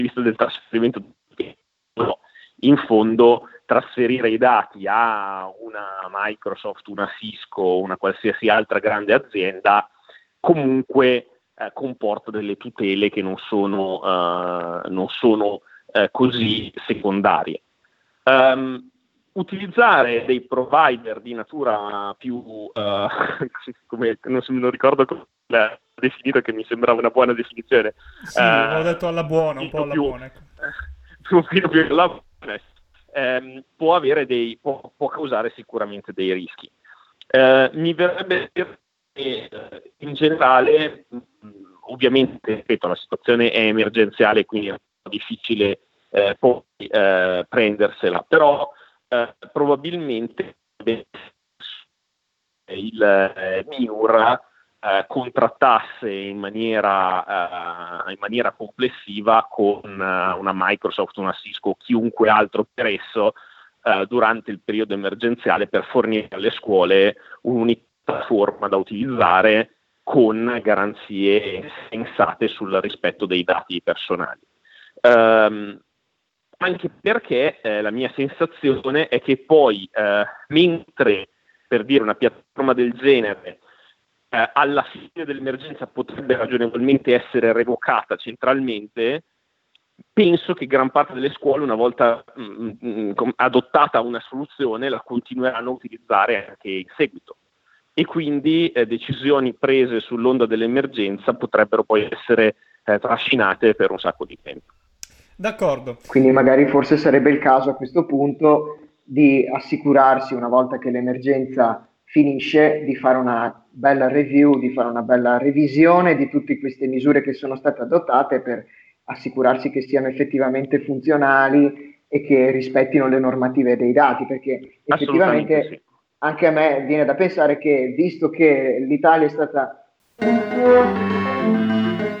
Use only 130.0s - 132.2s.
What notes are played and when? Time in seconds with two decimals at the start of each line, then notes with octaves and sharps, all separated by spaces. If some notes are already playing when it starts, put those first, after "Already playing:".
130.21 G#3 A#3
130.36 G#3
130.51 G#3 B3
130.65 E2
130.80 G3
130.96 G2
131.10 G2
131.25 C4
131.39 F3 A3
131.54 A2
131.69 A2
131.84 F3
131.99 G#3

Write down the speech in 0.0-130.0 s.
vista del trasferimento. No, in fondo trasferire i dati a una Microsoft, una Cisco, una qualsiasi altra grande azienda comunque eh, comporta delle tutele che non sono, uh, non sono eh, così secondarie. Um, utilizzare dei provider di natura più, uh, come, non, non ricordo come l'ha definito, che mi sembrava una buona definizione. Sì, uh, l'ho detto alla buona, un po' alla più, buona. Ecco. Un pochino più alla buona. Um, può, avere dei, può, può, causare sicuramente dei rischi. Uh, mi verrebbe dire che in generale, ovviamente, ripeto, la situazione è emergenziale, quindi è difficile eh, poi eh, prendersela, però eh, probabilmente il eh, MIUR eh, contrattasse in maniera, in maniera complessiva con una Microsoft, una Cisco, chiunque altro per esso durante il periodo emergenziale per fornire alle scuole un'unica forma da utilizzare con garanzie sensate sul rispetto dei dati personali. Um, anche perché eh, la mia sensazione è che poi, eh, mentre per dire una piattaforma del genere eh, alla fine dell'emergenza potrebbe ragionevolmente essere revocata centralmente, penso che gran parte delle scuole, una volta mh, mm, mh, mm, adottata una soluzione, la continueranno a utilizzare anche in seguito. e quindi eh, decisioni prese sull'onda dell'emergenza potrebbero poi essere eh, trascinate per un sacco di tempo. D'accordo. Quindi magari forse sarebbe il caso a questo punto di assicurarsi una volta che l'emergenza finisce di fare una bella review, di fare una bella revisione di tutte queste misure che sono state adottate per assicurarsi che siano effettivamente funzionali e che rispettino le normative dei dati, perché effettivamente sì. anche a me viene da pensare che visto che l'Italia è stata